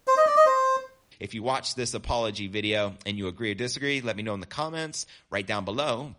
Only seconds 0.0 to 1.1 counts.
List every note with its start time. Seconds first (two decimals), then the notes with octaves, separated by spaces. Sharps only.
0.07 C5
0.17 D#5
0.27 D5
0.36 D#5
0.46 C5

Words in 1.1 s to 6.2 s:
If you watch this apology video and you agree or disagree, let me know in the comments right down below.